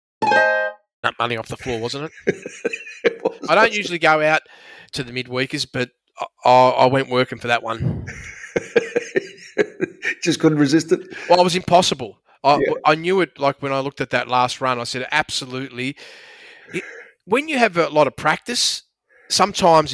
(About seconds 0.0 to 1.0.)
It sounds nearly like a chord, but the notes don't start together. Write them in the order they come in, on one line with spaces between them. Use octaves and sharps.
A5 G#5 C5 D#5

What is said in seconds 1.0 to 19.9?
up money off the floor, wasn't it? I don't usually go out to the midweekers, but I, I I went working for that one. just couldn't resist it. Well, it was impossible. I, Yeah. I knew it. Like when I looked at that last run, I said, absolutely. It- when you have a lot of practice, sometimes